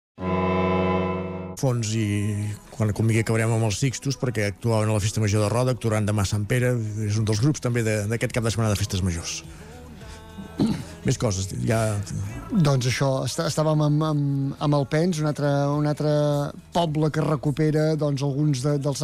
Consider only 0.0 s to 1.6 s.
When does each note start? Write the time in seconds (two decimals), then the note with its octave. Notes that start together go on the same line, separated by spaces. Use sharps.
0.19 F#2 E3